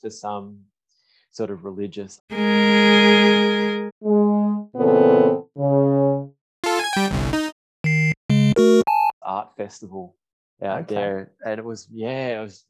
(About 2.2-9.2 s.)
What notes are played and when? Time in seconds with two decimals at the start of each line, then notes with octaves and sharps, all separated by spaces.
2.34 G#3 G#4 A#4
4.04 G#3
4.77 A#2 C#3 E3 B3 C4 A4
5.57 C#3
6.64 F4 A4
6.79 G#5 G#6
6.93 G3 G5
7.11 G1 C2
7.33 D#4
7.84 D#3 C7
8.30 C#3 G#3
8.56 A3 F#4 A#4
8.87 G#5 A5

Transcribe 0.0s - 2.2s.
for some sort of religious